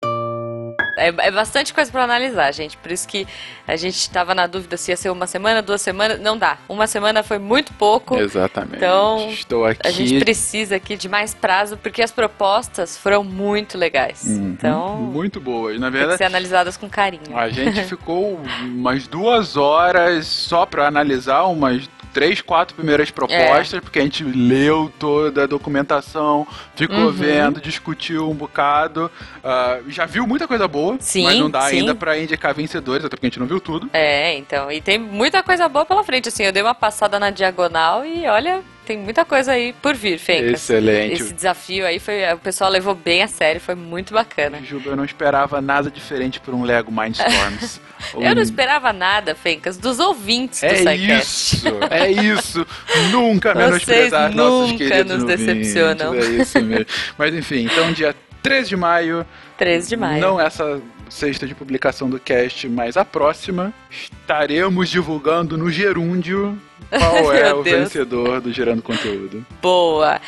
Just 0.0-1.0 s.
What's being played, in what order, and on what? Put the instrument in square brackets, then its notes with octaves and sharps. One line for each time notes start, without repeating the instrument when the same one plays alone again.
[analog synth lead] A#2 [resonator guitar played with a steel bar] D5
[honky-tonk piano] G#6